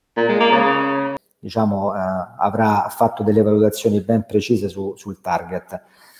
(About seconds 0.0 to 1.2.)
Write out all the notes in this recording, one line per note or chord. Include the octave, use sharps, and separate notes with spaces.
A#2
G#3
A#3
C#3